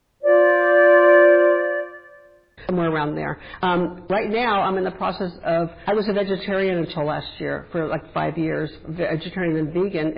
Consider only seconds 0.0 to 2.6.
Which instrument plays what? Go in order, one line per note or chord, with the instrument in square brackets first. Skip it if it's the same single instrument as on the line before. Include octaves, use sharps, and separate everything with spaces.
[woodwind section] F4 C5 D5